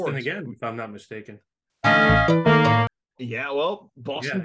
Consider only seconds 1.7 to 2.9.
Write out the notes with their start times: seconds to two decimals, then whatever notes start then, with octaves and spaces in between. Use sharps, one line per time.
1.84 D3 E3 A3 C#4 D#5 F5
2.09 A1
2.28 E3 B4 D5
2.46 D#3 A3 A#3
2.64 A2 C#4 A#4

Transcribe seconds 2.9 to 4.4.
Yeah, well, Boston yeah.